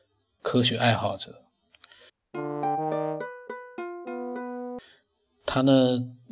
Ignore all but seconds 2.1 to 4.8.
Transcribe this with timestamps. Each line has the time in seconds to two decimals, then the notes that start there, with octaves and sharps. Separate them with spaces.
2.34 D3 F4
2.63 G5
2.78 D#3
2.92 D5
3.20 B4
3.49 B4
3.78 F4
4.07 B3 F4
4.36 B4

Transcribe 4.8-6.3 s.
他呢，